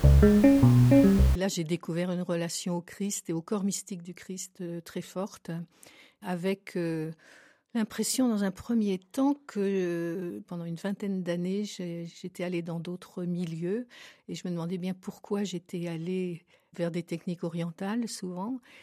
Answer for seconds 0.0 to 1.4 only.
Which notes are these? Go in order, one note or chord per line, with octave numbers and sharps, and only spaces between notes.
C#2
G#3
C#4
B2
C#4
G3
C2